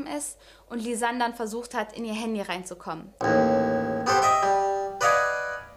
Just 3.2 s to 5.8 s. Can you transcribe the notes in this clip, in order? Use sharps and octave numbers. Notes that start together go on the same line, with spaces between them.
A1 D#2
B3 G4 A4 C5
D#5 E5 G5
G3
B4 D5 D#5 F5 F#5 G#5